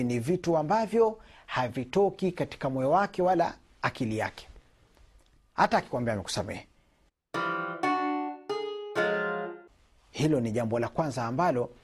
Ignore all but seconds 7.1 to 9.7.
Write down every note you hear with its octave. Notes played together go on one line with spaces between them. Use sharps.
E3 F3 G3
D4 F#4
G#4
F3 F#3 G#3 F4